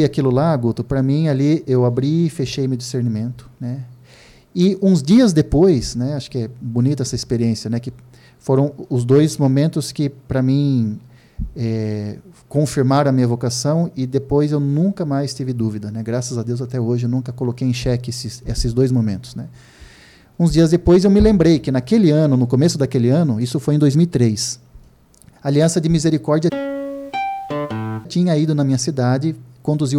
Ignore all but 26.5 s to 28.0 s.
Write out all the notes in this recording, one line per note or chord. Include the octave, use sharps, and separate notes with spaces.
C#4
G5
D3
A2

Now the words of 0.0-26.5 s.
aquilo lá, Guto, para mim ali eu abri e fechei meu discernimento, né? E uns dias depois, né, acho que é bonita essa experiência, né, que foram os dois momentos que para mim é, confirmaram a minha vocação e depois eu nunca mais tive dúvida, né? Graças a Deus até hoje eu nunca coloquei em xeque esses, esses dois momentos, né? Uns dias depois eu me lembrei que naquele ano, no começo daquele ano, isso foi em 2003, a Aliança de Misericórdia